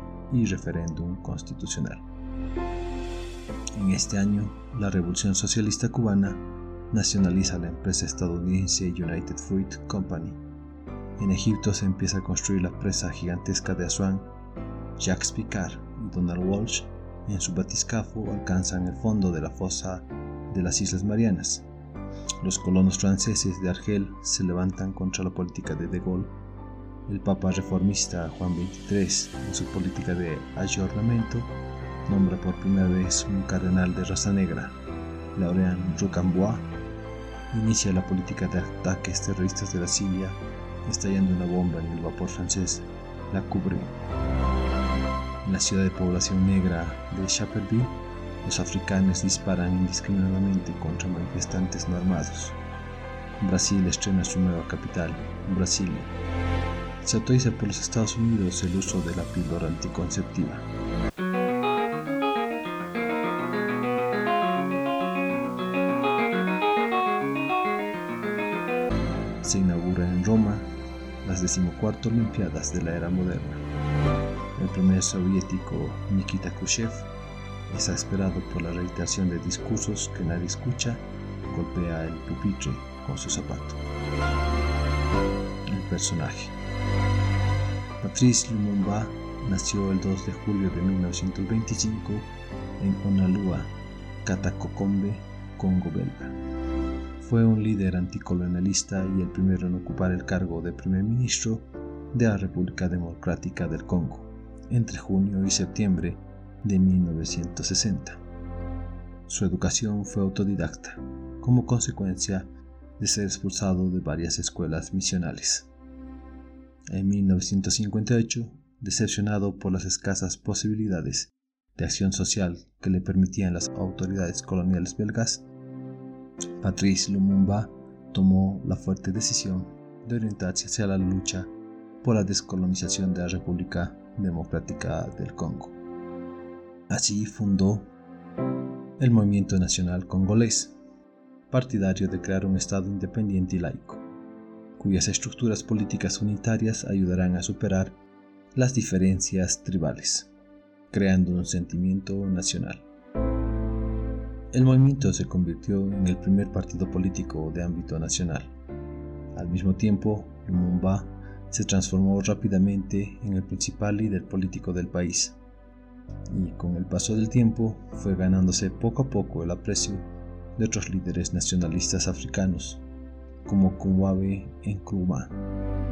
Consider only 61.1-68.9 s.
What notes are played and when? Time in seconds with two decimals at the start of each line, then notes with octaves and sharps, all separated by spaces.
61.19 F#3
61.34 B3
61.48 B2
61.63 G#4
61.77 A#3
61.92 D#3
62.07 C#4
62.22 G#4
62.36 A#3
62.51 D#4
62.65 F3
62.80 F2
62.95 A#3
63.09 D#4
63.24 F3
63.39 B2
63.53 G#3
63.69 B2
63.83 B3
63.98 B2
64.13 G#3
64.27 F4
64.42 F#3
64.56 C#3
64.71 C#4
64.86 F4
65.01 F#3
65.15 C#4
65.29 B2
65.45 B1
65.59 F#3
65.74 C#4
65.89 B2
66.03 G#4
66.18 A#3
66.32 F#3
66.47 D#4
66.62 G#4
66.77 A#3
66.92 F#4
67.06 G#3
67.21 C#3
67.35 D#4
67.49 F#4
67.65 G#3
67.79 D#4
67.94 F3
68.09 A#2
68.23 G#3
68.38 D#4
68.52 F3
68.68 B3